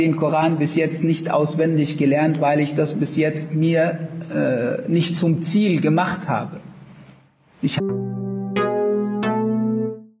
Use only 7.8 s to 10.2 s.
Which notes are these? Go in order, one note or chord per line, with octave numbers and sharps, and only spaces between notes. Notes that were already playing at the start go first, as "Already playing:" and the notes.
Already playing: G3 G4
B2
B2 G#3 G#4
B2 A3 A4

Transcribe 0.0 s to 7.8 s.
den Koran bis jetzt nicht auswendig gelernt, weil ich das bis jetzt mir äh, nicht zum Ziel gemacht habe. Ich